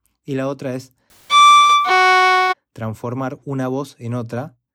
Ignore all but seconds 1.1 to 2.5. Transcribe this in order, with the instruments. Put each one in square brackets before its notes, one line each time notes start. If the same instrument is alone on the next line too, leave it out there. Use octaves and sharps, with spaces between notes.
[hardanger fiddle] D6
F#4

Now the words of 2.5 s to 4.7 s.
transformar una voz en otra